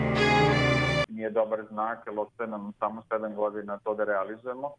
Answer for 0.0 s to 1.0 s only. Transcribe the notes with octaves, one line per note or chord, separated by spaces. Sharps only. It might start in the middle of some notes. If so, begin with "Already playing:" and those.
Already playing: D2 C3 D#3
G#4
D5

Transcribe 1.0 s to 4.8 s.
nije dobar znak, jer ostaje nam samo 7 godina to da realizujemo.